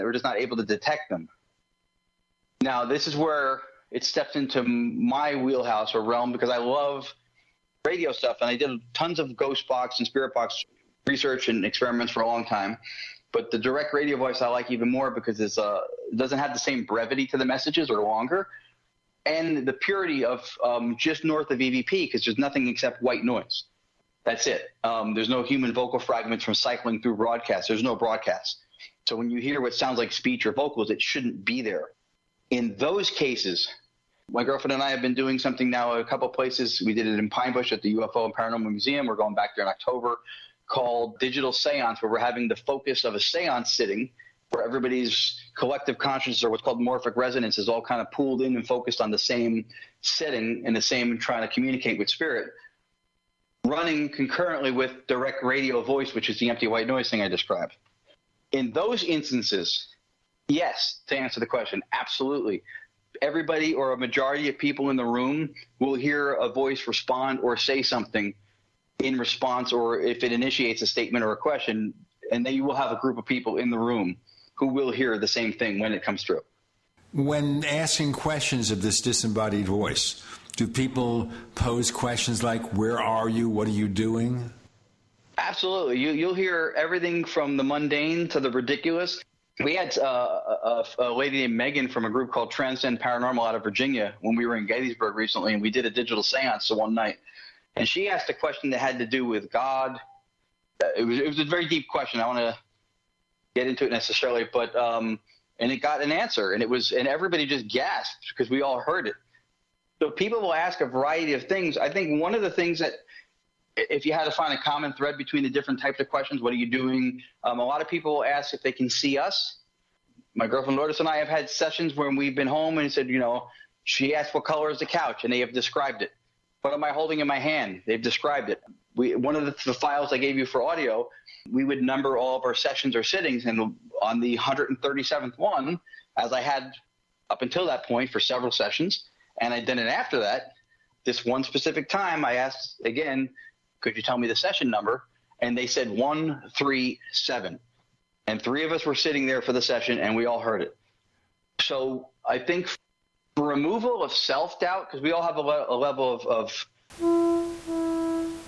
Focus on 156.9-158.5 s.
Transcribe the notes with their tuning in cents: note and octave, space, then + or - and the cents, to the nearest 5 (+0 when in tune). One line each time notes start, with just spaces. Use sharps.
E4 +40
E4 -5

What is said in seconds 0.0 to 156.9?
We're just not able to detect them. Now, this is where it steps into my wheelhouse or realm because I love radio stuff, and I did tons of ghost box and spirit box research and experiments for a long time. But the direct radio voice I like even more because uh, it doesn't have the same brevity to the messages or longer, and the purity of um, just north of EVP because there's nothing except white noise. That's it. Um, there's no human vocal fragments from cycling through broadcast. There's no broadcast. So when you hear what sounds like speech or vocals, it shouldn't be there in those cases, my girlfriend and I have been doing something now a couple places. We did it in Pine Bush at the UFO and Paranormal Museum. We're going back there in October called Digital Seance, where we're having the focus of a seance sitting where everybody's collective consciousness or what's called morphic resonance is all kind of pooled in and focused on the same setting and the same trying to communicate with spirit. Running concurrently with direct radio voice, which is the empty white noise thing I described. In those instances, Yes, to answer the question, absolutely. Everybody or a majority of people in the room will hear a voice respond or say something in response, or if it initiates a statement or a question, and then you will have a group of people in the room who will hear the same thing when it comes through. When asking questions of this disembodied voice, do people pose questions like, Where are you? What are you doing? Absolutely. You, you'll hear everything from the mundane to the ridiculous we had uh, a, a, lady named Megan from a group called Transcend Paranormal out of Virginia when we were in Gettysburg recently, and we did a digital seance one night. And she asked a question that had to do with God. Uh, it was it was a very deep question. I want to get into it necessarily, but um, and it got an answer, and it was and everybody just gasped because we all heard it. So people will ask a variety of things. I think one of the things that if you had to find a common thread between the different types of questions, what are you doing? Um, a lot of people ask if they can see us. My girlfriend Lourdes and I have had sessions where we've been home and said, you know, she asked what color is the couch, and they have described it. What am I holding in my hand? They've described it. We, one of the, the files I gave you for audio, we would number all of our sessions or sittings, and on the 137th one, as I had up until that point for several sessions, and I did it after that, this one specific time, I asked again, could you tell me the session number? And they said 137. And three of us were sitting there for the session and we all heard it. So I think removal of self doubt, because we all have a, le- a level of, of,